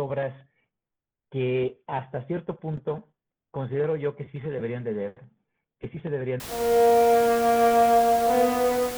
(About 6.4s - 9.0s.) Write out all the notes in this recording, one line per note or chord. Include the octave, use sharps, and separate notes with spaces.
A#3
B3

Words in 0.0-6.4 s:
obras que hasta cierto punto considero yo que sí se deberían de leer, que sí se deberían